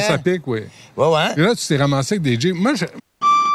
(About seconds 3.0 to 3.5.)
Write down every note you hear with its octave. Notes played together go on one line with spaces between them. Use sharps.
D6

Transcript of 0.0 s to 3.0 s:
Quand ça pique, oui. Ouais, ouais. Et là, tu t'es ramassé avec des Jeeps. Moi, je-